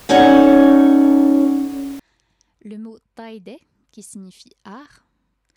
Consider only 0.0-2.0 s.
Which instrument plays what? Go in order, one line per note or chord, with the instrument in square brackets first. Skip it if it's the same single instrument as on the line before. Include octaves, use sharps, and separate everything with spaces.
[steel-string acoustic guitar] C#4 D#4 A4 C#5 D5 F#5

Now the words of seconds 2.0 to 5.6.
le mot taide, qui signifie art,